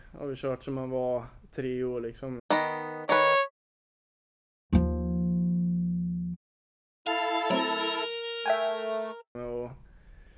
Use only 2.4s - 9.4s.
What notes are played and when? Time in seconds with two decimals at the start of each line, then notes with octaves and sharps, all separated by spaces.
2.50 D#3 B3 D#5
3.09 D#3 B4 C#5
4.73 D#2 F3
7.07 E4 A4 F5 A5
7.50 F#3 A3 C4 A#4
8.46 A3 E5 G5 G#5